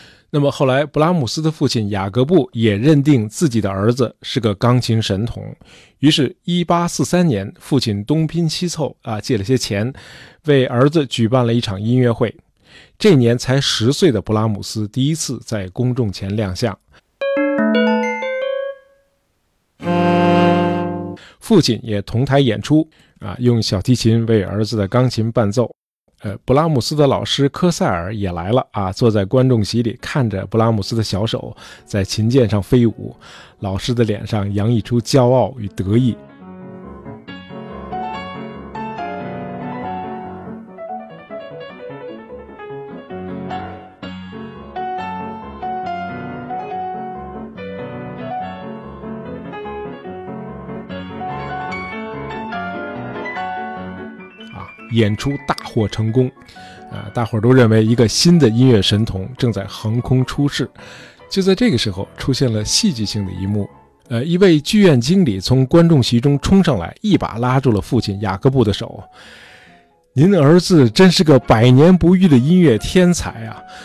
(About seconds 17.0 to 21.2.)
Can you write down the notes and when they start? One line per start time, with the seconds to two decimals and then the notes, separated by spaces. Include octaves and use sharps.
17.21 C#5
17.37 D4
17.58 A3
17.75 B4
17.87 A5
18.03 C7
18.22 C5
18.42 C#5
19.84 G2 F3